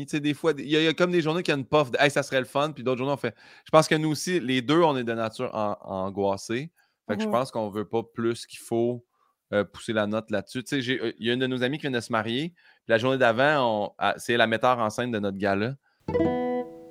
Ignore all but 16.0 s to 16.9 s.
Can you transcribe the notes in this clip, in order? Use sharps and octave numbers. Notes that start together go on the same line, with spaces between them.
A4
B4
E4
B3